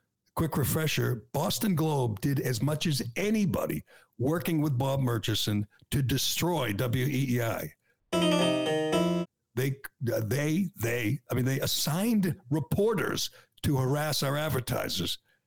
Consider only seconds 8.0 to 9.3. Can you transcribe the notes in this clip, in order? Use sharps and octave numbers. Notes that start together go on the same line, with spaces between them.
F2 E4
D#4
D4
C3 D#4
D#3
F2 E4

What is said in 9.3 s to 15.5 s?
They, uh, they, they, I mean, they assigned reporters to harass our advertisers.